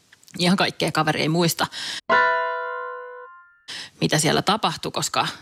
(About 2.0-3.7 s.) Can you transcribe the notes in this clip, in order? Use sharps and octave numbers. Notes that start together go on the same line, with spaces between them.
B4 E5 C6 F6 A6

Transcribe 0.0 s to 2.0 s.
ihan kaikkea kaveri ei muista,